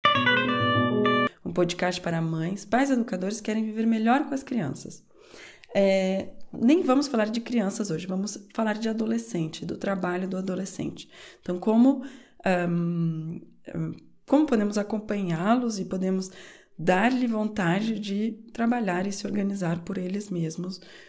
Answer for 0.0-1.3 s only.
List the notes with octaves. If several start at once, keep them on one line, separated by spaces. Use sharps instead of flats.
D5
B2 C#5
B4
G#3
C5
B3 D5
B2
B2
G#3
D5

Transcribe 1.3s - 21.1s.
um podcast para mães, pais educadores que querem viver melhor com as crianças. É, nem vamos falar de crianças hoje, vamos falar de adolescente, do trabalho do adolescente. Então, como, um, como podemos acompanhá-los e podemos dar-lhe vontade de trabalhar e se organizar por eles mesmos